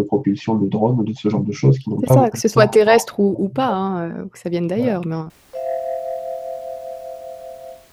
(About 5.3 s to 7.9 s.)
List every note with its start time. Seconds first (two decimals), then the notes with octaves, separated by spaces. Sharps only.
5.53 C5 E5 F5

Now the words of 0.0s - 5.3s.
propulsion de drones ou de ce genre de choses qui n'ont pas. Ça, que ce soit terrestre ou, pas, hein, euh, que ça vienne d'ailleurs, mais en